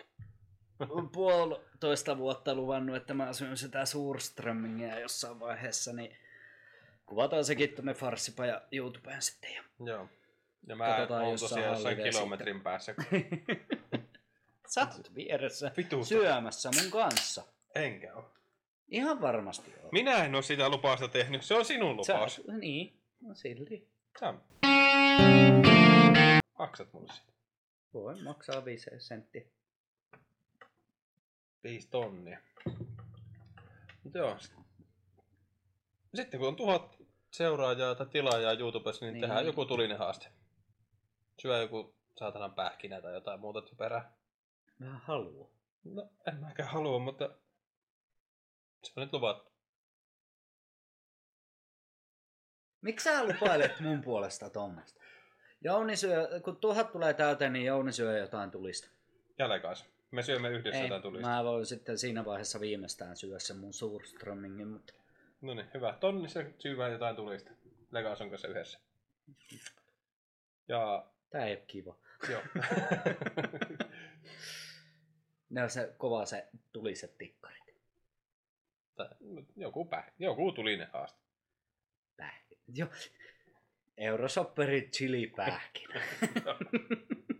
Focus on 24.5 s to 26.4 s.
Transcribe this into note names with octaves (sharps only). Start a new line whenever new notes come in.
C#4
C3 G3
D3 F3 A3 A#3
D#3 A#3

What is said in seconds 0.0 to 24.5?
puolitoista vuotta luvannut, että mä syön sitä suurströmmingiä jossain vaiheessa, niin kuvataan sekin tonne Farssipaja YouTubeen sitten. Ja... Joo. Ja mä oon tosiaan jossain kilometrin päässä. Sä oot vieressä Vitu. syömässä mun kanssa. Enkä oo. Ihan varmasti on. Minä en oo sitä lupausta tehnyt. Se on sinun lupaus. Sä, niin, no silti. Sä